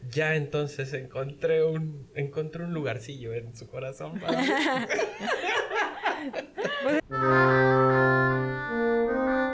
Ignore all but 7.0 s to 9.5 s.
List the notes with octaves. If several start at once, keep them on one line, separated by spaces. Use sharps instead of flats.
C3 A4
D#4
F4
A4
G4
A4
F4
D4
A#3
C4 D#4
D4